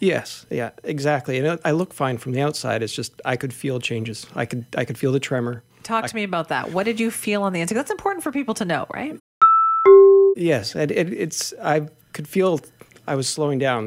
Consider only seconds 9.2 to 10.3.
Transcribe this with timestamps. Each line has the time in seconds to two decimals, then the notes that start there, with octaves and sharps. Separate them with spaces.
9.42 E6
9.86 G4